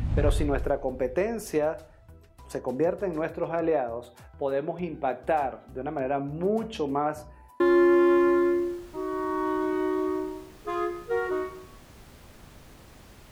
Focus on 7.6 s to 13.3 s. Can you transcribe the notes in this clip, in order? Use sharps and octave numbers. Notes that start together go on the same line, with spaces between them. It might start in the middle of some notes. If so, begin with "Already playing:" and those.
Already playing: C#4 F4
D#4 F#4
F4 G#4
F#4 A#4
D#4 F#4